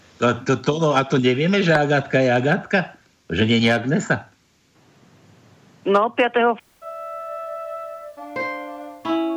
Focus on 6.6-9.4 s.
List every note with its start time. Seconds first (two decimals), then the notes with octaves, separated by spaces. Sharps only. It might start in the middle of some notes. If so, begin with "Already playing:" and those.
6.82 D5 E5
8.18 D4 F5
8.36 C5
9.05 C#4 E4 C#6